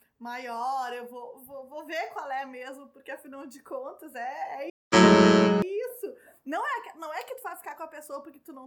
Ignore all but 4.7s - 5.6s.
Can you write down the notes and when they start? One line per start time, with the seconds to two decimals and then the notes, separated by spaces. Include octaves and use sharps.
4.93 A2 F#3
5.03 G#3
5.13 F#3